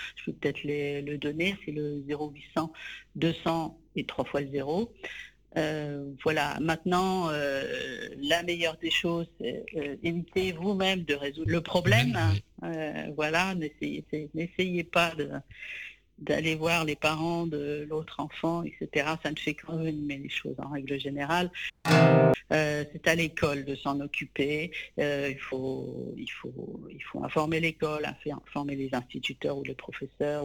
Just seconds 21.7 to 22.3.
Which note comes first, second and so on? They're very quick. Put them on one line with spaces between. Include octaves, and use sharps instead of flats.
E2 D#3 C3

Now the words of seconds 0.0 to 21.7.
Je peux peut-être le donner, c'est le 0800 200 et 3 fois le 0. Euh, voilà. Maintenant, euh, la meilleure des choses, c'est euh, éviter vous-même de résoudre le problème. voilà. N'essayez pas de d'aller voir les parents de l'autre enfant, etc. Ça ne fait qu'envenimer les choses en règle générale.